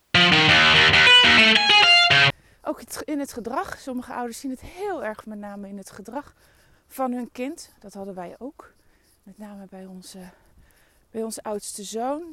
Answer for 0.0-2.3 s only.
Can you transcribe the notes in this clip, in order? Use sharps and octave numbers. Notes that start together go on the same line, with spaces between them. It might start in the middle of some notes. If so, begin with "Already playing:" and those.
F3
D#3
D#2
D#2
D#2
B4
D#2
A3
G#5
G#4
F5
C#3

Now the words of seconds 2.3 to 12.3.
ook in het gedrag. Sommige ouders zien het heel erg met name in het gedrag van hun kind. Dat hadden wij ook. Met name bij onze, bij onze oudste zoon.